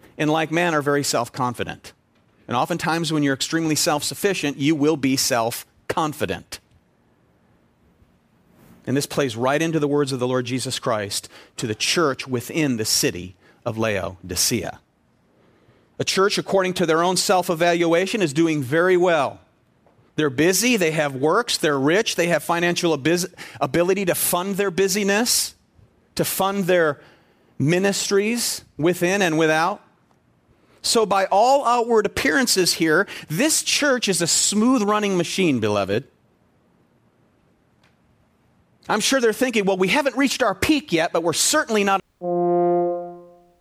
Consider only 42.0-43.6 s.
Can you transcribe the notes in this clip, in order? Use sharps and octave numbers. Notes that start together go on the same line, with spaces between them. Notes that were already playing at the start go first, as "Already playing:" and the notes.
F3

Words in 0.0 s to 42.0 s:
in like manner, very self confident. And oftentimes, when you're extremely self sufficient, you will be self confident. And this plays right into the words of the Lord Jesus Christ to the church within the city of Laodicea. A church, according to their own self evaluation, is doing very well. They're busy, they have works, they're rich, they have financial ability to fund their busyness, to fund their ministries within and without. So, by all outward appearances here, this church is a smooth running machine, beloved. I'm sure they're thinking, well, we haven't reached our peak yet, but we're certainly not